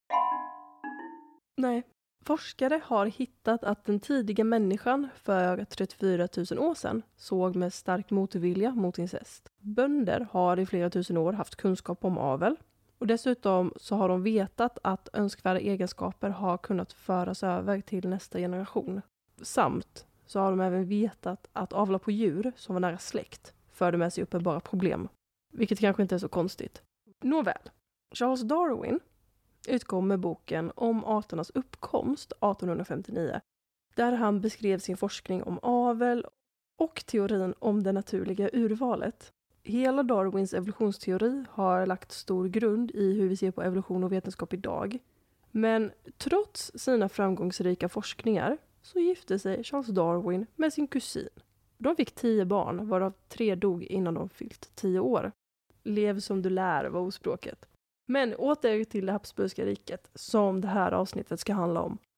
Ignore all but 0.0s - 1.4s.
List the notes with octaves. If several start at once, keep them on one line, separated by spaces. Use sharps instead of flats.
D#5 F5 F#5 G#5 B5 C6
D4
D4
E4